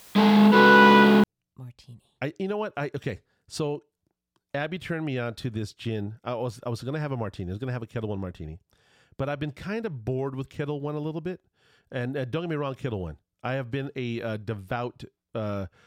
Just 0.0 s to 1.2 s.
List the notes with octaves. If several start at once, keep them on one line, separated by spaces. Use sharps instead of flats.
G#3 A4
G#3 F#4 A4 B4